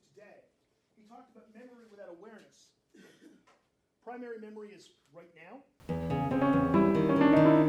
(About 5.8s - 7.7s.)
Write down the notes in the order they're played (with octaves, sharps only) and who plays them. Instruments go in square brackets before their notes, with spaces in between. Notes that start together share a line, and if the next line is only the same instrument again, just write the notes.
[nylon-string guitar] E2
C#3
[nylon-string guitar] C#3 [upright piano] C4
[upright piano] C#4
[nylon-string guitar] E2
[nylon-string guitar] G3 [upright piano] E4
[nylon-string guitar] D#3
[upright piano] C#4
[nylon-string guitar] D#3 [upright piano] D4
[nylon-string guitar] D#3 [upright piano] D#4
[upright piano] E4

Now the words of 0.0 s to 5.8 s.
today. He talked about memory without awareness. primary memory is right now,